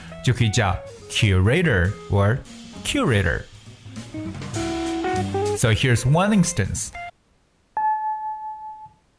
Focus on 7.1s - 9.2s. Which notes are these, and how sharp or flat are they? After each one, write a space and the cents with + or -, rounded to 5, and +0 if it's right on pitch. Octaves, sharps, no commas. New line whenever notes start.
A5 -35